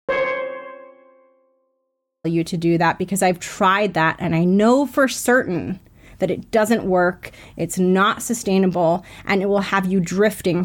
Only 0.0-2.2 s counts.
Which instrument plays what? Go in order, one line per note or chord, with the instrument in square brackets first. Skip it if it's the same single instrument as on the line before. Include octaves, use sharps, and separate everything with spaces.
[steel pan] C5 C#5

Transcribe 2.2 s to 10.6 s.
you to do that because I've tried that and I know for certain that it doesn't work, it's not sustainable, and it will have you drifting